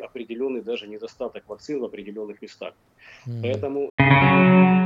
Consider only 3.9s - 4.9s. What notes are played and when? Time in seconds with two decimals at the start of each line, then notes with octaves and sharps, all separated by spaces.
4.00 C#3
4.11 C#3
4.22 F#3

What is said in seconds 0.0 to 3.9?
определенный даже недостаток вакцин в определенных местах. Mm. Поэтому